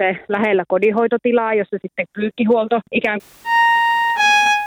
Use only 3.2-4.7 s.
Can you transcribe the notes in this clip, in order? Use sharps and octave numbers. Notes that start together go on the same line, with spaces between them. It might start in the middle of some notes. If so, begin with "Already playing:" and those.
A#5
G#5